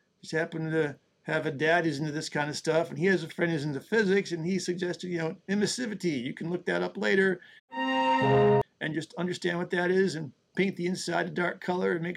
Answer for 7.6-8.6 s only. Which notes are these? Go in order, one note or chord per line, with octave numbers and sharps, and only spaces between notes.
C4 A#5
C3 G#3 G#4 F5